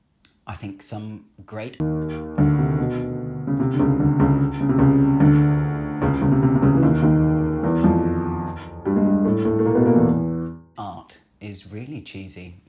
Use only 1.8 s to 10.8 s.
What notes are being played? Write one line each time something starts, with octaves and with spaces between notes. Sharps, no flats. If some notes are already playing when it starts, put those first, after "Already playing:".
Already playing: D#2 D#3
D2 D3
C3
B2
C#3
C3
D3
C#2 C#3
D2 D3
C#2 C#3
C#3
C3
C#2 C#3
D2 D3
C#2 C#3
C#2 C#3
C3
C3
C3
C#2 C#3
E3
D#2 D#3
D#2 D#3
E2 E3
F2 F3
G2 G3
G#3
G2 G3
A2 A3
A2 A3
A3
A#2 A#3
B2 B3
A#2 A#3
E2 E3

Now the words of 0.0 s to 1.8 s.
I think some great